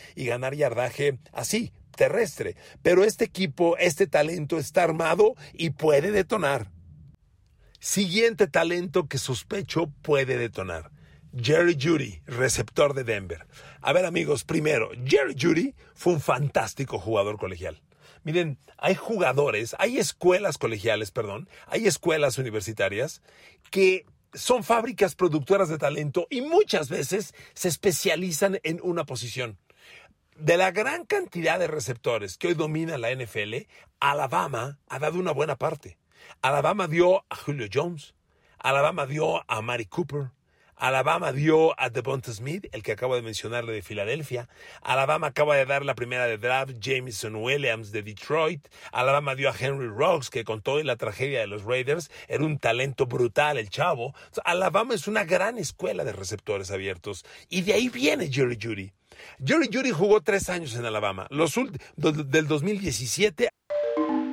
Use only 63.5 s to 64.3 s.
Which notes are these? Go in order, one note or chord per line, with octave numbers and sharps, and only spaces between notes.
D5
A#4
D#4
C4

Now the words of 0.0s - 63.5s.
y ganar yardaje así, terrestre. Pero este equipo, este talento está armado y puede detonar. Siguiente talento que sospecho puede detonar. Jerry Judy, receptor de Denver. A ver amigos, primero, Jerry Judy fue un fantástico jugador colegial. Miren, hay jugadores, hay escuelas colegiales, perdón, hay escuelas universitarias que son fábricas productoras de talento y muchas veces se especializan en una posición. De la gran cantidad de receptores que hoy domina la NFL, Alabama ha dado una buena parte. Alabama dio a Julio Jones, Alabama dio a Mari Cooper, Alabama dio a Devonta Smith, el que acabo de mencionarle de Filadelfia. Alabama acaba de dar la primera de draft Jameson Williams de Detroit. Alabama dio a Henry Rocks, que con toda la tragedia de los Raiders era un talento brutal el chavo. Alabama es una gran escuela de receptores abiertos. Y de ahí viene Jerry Judy. Jerry Judy jugó tres años en Alabama, los del 2017